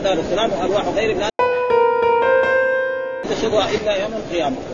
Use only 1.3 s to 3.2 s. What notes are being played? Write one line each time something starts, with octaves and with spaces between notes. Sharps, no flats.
B4
A#4
A#4
C5
C5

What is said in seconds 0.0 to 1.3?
دار السلام وأرواح غيرهم لا